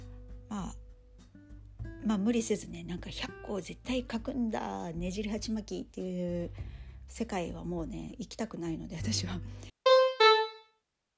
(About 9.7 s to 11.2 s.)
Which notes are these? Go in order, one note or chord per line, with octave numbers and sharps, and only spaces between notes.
C5
A4